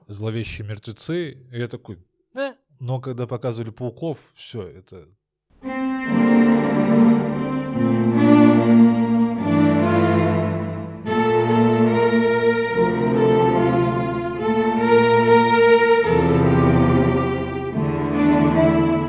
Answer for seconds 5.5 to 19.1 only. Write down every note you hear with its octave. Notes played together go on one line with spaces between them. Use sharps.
C4
D2 D3 G3 A#3
A#3
C4
A#2 A3 C4
D4
A#3
G2 E3 A3 D4
F4
A#2 A3 A4
A4
A#4
D2 C3 F3
A4
F4
A#2 A3 A4
A#4
A#4
E2 C3 F3 A4
G4
E2 D3 A3
D4
E4